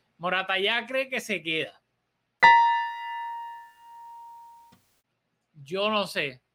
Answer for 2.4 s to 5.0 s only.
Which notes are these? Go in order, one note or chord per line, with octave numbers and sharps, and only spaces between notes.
A#5 A6 B6